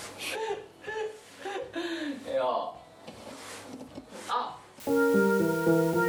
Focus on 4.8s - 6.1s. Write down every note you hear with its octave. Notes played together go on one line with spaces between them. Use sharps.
C#4 A#4
G3
E3
E3
F3 A#4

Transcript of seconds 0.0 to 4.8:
いや。あ